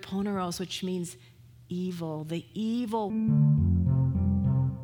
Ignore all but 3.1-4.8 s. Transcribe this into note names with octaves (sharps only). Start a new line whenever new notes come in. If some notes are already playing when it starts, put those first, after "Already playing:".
Already playing: A3
D3
F2
C3
F2 G3
C3